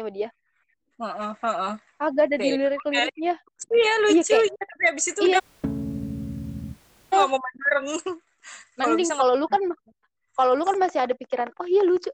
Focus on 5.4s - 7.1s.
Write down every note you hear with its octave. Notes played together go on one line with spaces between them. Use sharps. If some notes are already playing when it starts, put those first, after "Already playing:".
E1 C#2 A3 C#4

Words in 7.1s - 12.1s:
udah gak mau main bareng. Mending kalau lu kan kalau lu kan masih ada pikiran, oh iya lucu.